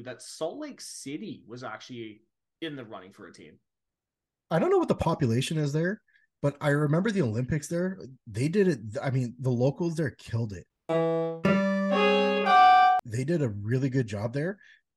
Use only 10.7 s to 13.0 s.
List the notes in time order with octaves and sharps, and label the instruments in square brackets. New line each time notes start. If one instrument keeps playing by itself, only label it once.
[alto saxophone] E3
[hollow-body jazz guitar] G3 [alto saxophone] D5
[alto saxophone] C4 [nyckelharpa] G#4 C#5
[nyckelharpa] F#5 D6 [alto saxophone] G5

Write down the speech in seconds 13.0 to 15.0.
They did a really good job there.